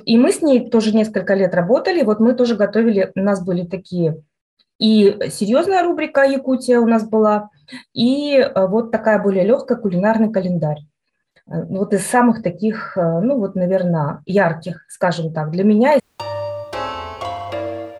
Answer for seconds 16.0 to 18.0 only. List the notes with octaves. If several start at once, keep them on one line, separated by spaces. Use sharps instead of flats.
G#2 D5 A#5
B1 A3 C4 C#4 G#4
E2
G2 C5 F5 B5 C#6
A#3 E4 D5 F5